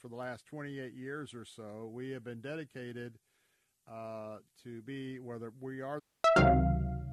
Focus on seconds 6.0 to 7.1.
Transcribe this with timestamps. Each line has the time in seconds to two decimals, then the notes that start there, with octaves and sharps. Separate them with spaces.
6.24 E5
6.36 C#2 C3 D#3 F#3 F5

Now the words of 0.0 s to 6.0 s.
for the last 28 years or so, we have been dedicated uh, to be whether we are